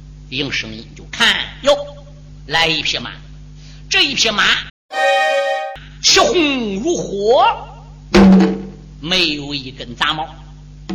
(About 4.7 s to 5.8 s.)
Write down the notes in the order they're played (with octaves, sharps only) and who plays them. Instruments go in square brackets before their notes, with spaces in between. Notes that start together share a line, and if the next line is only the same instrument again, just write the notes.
[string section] C#5 D#5 G5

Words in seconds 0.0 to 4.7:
应声音就看哟，来一匹马，这一匹马